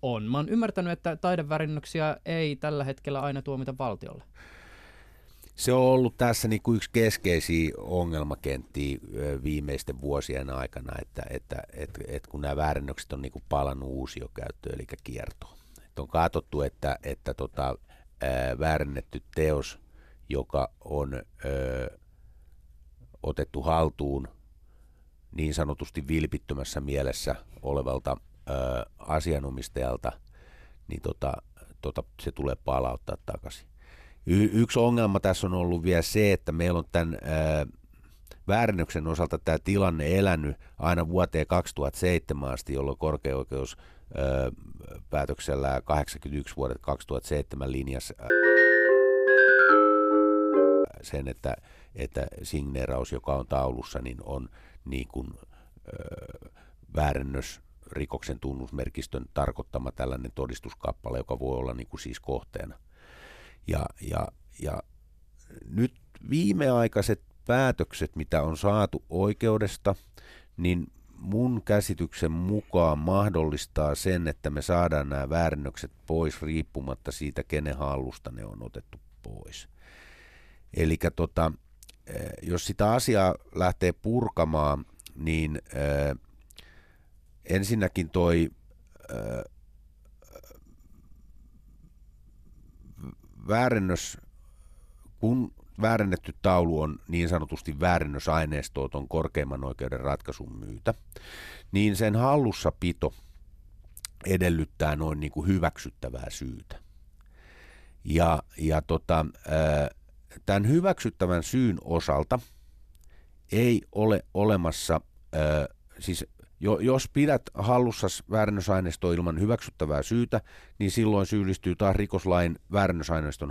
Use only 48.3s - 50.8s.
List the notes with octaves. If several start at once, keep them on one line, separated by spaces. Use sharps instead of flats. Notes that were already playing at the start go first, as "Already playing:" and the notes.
Already playing: F4 G#4 C5 F#6 G6 A6
F4 G#4 C5 A#6
A#6
A6
G4 C5
G4 C5 G#6
G6
F#6
F6
D#4 G#4 C5 E6
D#4 G#4 C5
D4 G4 A#4 C#5